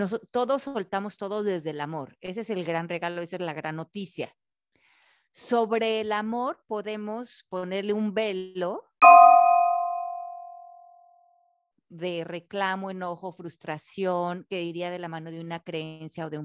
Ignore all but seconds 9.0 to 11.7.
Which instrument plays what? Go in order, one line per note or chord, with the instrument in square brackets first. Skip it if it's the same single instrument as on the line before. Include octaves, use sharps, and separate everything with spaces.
[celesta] F5 F#5 C6 D#6 D#7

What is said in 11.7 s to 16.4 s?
de reclamo, enojo, frustración, que iría de la mano de una creencia o de un